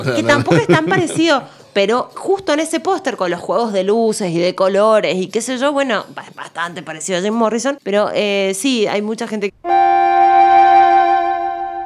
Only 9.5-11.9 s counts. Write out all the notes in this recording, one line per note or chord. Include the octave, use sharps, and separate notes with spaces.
F4 G5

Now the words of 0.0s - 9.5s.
o sea, Que no- tampoco es tan parecido, pero justo en ese póster con los juegos de luces y de colores y qué sé yo, bueno, ba- bastante parecido a Jim Morrison, pero eh, sí, hay mucha gente